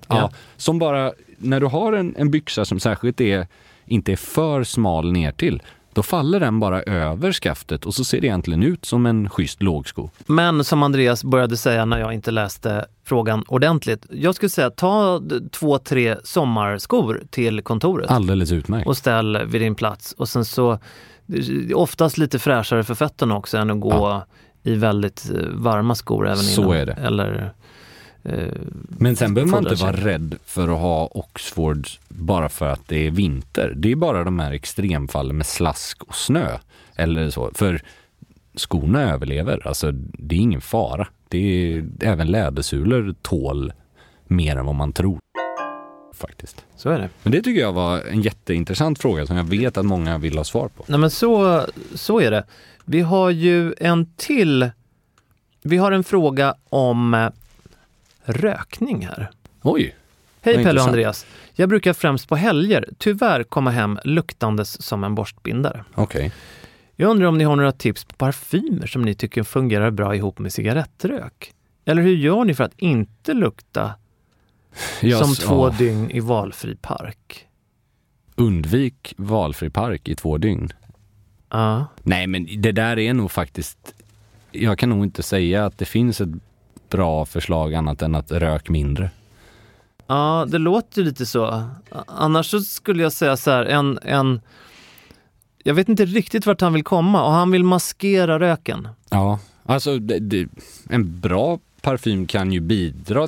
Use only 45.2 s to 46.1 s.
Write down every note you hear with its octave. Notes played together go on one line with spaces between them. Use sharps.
E4 F#4 A#4 C5 E5 F5
D4 D5 A5 C6 D6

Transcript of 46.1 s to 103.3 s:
faktiskt. Så är det. Men det tycker jag var en jätteintressant fråga som jag vet att många vill ha svar på. Nej men så, så är det. Vi har ju en till. Vi har en fråga om eh, rökning här. Oj! Hej Pelle och. Andreas. Jag brukar främst på helger tyvärr komma hem luktandes som en borstbindare. Okej. Jag undrar om ni har några tips på parfymer som ni tycker fungerar bra ihop med cigarettrök? Eller hur gör ni för att inte lukta Jag som två ja. dygn i valfri park? Undvik valfri park i två dygn. Ja, Nej, men det där är nog faktiskt... Jag kan nog inte säga att det finns ett bra förslag annat än att rök mindre. ja det låter ju lite så. Annars så skulle jag säga så här, en, en jag vet inte riktigt vart han vill komma och han vill maskera röken. Ja, alltså det, det, en bra parfym kan ju bidra